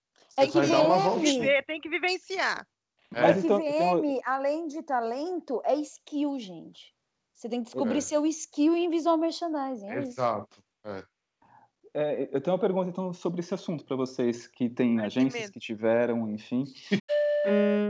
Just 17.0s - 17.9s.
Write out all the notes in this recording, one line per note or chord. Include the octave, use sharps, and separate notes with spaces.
D5
G#3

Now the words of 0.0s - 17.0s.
É que dar uma voltinha. Tem que vivenciar. É. Mas então, VM, então... além de talento, é skill, gente. Você tem que descobrir é. seu skill em visual merchandising. É Exato. É. É, eu tenho uma pergunta então sobre esse assunto para vocês que têm Ai, agências que, que, tiveram, enfim.